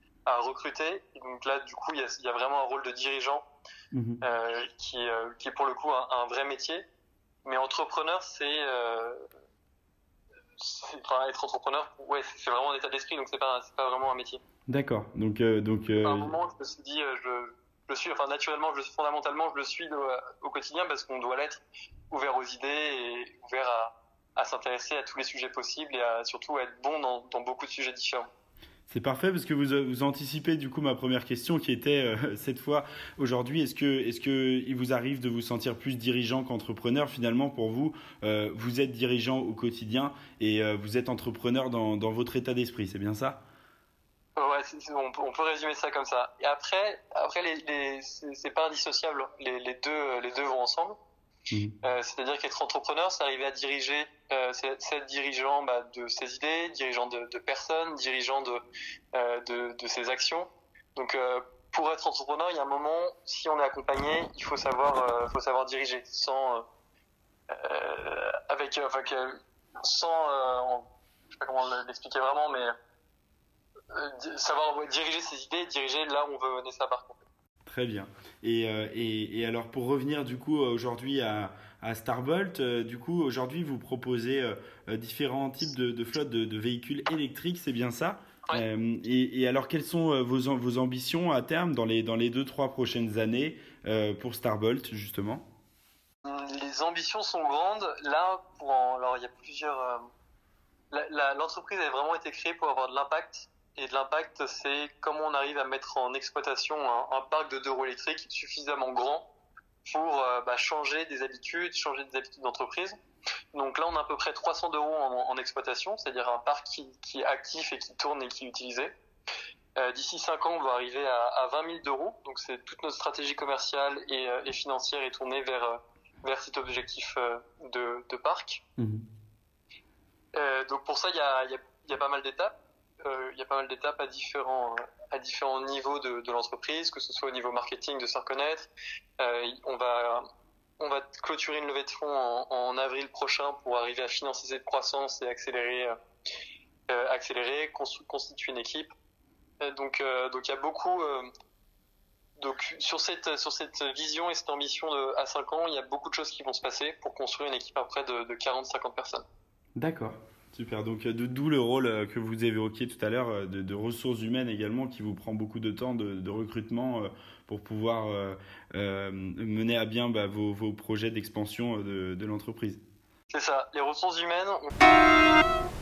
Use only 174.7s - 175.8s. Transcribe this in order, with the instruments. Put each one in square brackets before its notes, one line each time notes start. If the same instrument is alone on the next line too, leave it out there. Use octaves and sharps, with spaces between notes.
[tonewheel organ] D#4 F5 [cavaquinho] F4 F#4 [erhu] E5